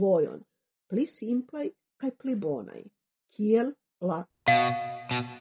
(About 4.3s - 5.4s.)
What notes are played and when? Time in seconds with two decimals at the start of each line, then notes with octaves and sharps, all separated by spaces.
4.48 B2 F5
5.11 B2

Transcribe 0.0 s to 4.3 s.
vojon, pli simplai cae pli bonai, kiel la